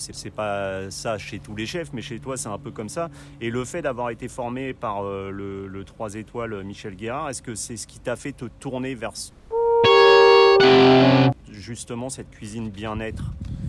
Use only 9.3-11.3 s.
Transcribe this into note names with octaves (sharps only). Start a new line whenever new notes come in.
A#4
G4 C#5
C3 F#5
C#4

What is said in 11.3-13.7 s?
justement cette cuisine bien-être